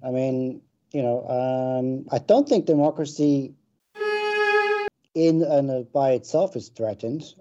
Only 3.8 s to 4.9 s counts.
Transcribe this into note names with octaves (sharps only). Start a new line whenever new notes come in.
G#4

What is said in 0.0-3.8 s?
I mean, you know, um, I don't think democracy